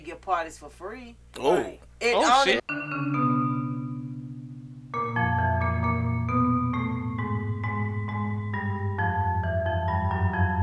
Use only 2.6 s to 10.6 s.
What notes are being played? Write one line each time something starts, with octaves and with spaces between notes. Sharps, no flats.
D3 D4
C#3 C#4
B2 B3
A#2 A#3
F2 F3
E3
A#2 A#3
A#2 A#3
B2 B3
A2 A3
G#2 G#3
G#2 G#3
G#2 G#3
G2 G3
F2 F3
E3
F2 F3
G2 G3
F#2 F#3
F2 F3